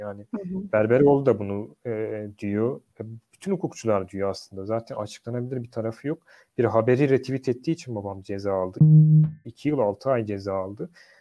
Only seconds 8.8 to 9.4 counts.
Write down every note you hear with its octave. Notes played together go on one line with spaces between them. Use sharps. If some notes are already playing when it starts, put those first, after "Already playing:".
D#3